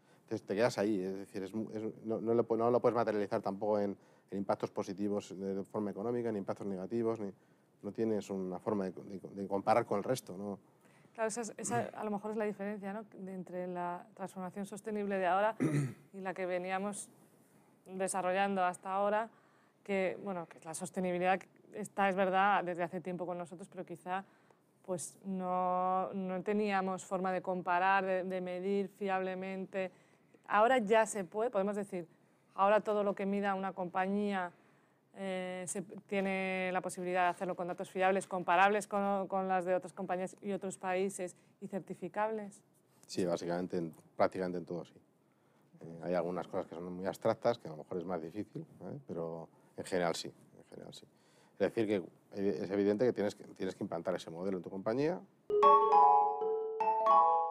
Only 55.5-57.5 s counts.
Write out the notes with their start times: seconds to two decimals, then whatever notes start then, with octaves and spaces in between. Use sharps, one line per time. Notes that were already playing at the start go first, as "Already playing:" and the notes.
Already playing: G#4
55.63 D5 A5 C#6
55.82 A4
55.92 G#5 B5
56.02 F#5
56.22 A4
56.41 A4
56.61 A4
56.80 E5 A5
57.00 E5
57.06 C#6
57.10 G#5 B5
57.20 B4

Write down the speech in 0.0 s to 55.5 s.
Entonces te quedas ahí, es decir, es, no, no, lo, no, lo, puedes materializar tampoco en, en impactos positivos de, forma económica, ni impactos negativos, ni, no tienes una forma de, de comparar con el resto, ¿no? Claro, esa, a lo mejor es la diferencia ¿no? entre la transformación sostenible de ahora y la que veníamos desarrollando hasta ahora, que, bueno, que la sostenibilidad está, es verdad, desde hace tiempo con nosotros, pero quizá pues no, no teníamos forma de comparar, de, de, medir fiablemente. Ahora ya se puede, podemos decir, ahora todo lo que mida una compañía eh, se tiene la posibilidad de hacerlo con datos fiables, comparables con, con, las de otras compañías y otros países y certificables? Sí, básicamente, prácticamente en todo, sí. Eh, hay algunas cosas que son muy abstractas, que a lo mejor es más difícil, ¿eh? pero en general sí, en general sí. Es decir, que es evidente que tienes, que tienes que implantar ese modelo en tu compañía,